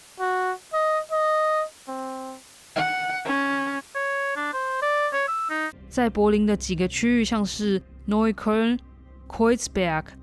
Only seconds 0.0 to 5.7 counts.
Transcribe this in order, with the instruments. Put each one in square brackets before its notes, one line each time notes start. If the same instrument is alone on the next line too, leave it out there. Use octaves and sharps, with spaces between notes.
[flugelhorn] F#4
D#5
D#5
C4
[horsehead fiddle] F#5
C#4
[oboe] C#5
D4
C5
D5
C#5
E6
D#4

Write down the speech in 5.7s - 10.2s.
在柏林的几个区域，像是 Neukölln、Kreuzberg、